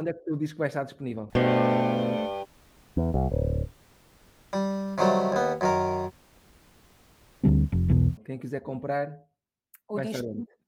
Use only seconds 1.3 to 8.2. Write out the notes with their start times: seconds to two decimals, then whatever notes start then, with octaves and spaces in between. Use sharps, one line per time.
1.35 G2 B2 A3 C5
2.97 E2
3.14 C2
3.31 D1
4.53 G3
4.98 C3 D#3 F#3 G3 A3
5.32 D#2 B3
5.61 F#2 D#3 A#4
7.43 D2 D3 G3 C4
7.72 F1
7.88 B1 E2 B2